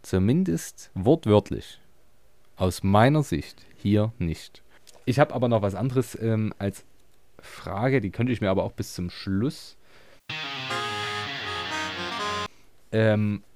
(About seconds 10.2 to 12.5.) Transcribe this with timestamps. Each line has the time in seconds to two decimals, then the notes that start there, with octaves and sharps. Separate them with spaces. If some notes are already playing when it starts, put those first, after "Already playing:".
10.30 D#3
10.44 C#3
10.57 C3
10.70 A#2 C4 F4 G#4
10.89 G#2
11.03 A#2
11.07 G#2
11.27 C#3
11.45 F#2 G#4
11.55 F2
11.65 F#2 D#4
11.95 F3
12.11 A#3
12.19 G#3